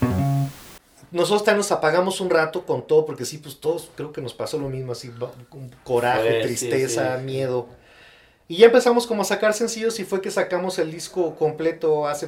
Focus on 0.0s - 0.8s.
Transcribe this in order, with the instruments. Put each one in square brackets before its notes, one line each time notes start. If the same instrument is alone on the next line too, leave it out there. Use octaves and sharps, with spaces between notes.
[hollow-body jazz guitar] B2
F#2
C#3